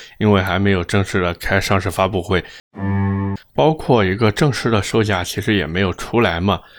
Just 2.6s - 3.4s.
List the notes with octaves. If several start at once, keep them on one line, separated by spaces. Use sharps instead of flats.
G2